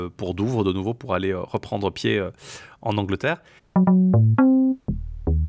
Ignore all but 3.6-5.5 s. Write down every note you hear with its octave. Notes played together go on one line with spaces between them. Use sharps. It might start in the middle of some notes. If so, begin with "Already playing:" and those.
F#3
F#3
A2
C4
D#1
D#2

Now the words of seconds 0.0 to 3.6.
pour Douvres de nouveau pour aller reprendre pied en Angleterre